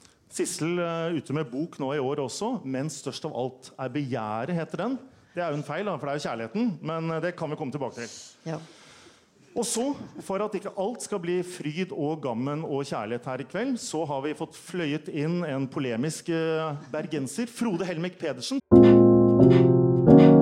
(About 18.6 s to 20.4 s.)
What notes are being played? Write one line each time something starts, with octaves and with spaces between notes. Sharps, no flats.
A#2 G#3 C4 F4 G#4
C3 F3 C4 F#4
D#3 F#3 A#3 C#4 F#4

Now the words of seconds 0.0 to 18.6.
Sissel uh, ute med bok nå i år også, men størst av alt er begjæret, heter den. Det er jo en feil, da, for det er jo kjærligheten, men det kan vi komme tilbake til. Ja. Og så, for at ikke alt skal bli fryd og gammen og kjærlighet her i kveld, så har vi fått fløyet inn en polemisk bergenser. Frode Helmik Pedersen.